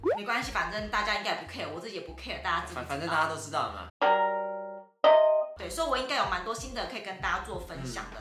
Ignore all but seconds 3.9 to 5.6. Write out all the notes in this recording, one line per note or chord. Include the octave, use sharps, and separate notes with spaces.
F#3 G3 A#4
C3 D#5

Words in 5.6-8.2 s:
对，所以我应该有蛮多心得可以跟大家做分享的。